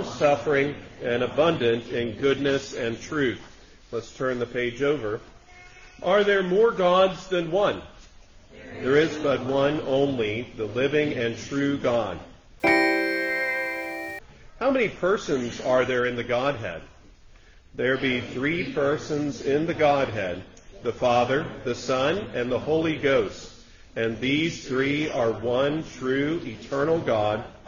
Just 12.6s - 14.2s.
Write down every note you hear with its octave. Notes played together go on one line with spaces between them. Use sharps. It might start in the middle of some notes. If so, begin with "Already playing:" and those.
G3 E4 C5 A#6 C#7 D7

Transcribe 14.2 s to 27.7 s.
How many persons are there in the Godhead? There be three persons in the Godhead, the Father, the Son, and the Holy Ghost. And these three are one true eternal God,